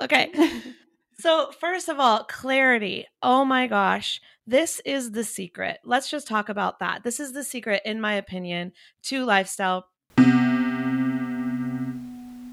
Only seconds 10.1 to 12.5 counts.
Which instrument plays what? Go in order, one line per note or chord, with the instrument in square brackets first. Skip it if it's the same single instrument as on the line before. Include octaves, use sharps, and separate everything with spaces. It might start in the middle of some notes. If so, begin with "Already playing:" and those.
[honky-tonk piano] C3 [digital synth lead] B3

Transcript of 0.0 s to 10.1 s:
Okay. so, first of all, clarity. Oh my gosh, this is the secret. Let's just talk about that. This is the secret, in my opinion, to lifestyle